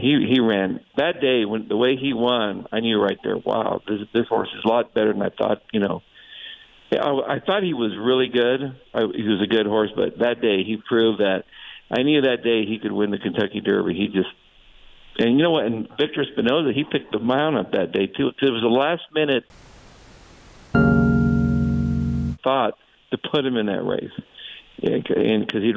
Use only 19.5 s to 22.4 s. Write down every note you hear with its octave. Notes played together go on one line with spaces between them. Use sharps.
A1 D#2 C#3 F#3 A#3 F6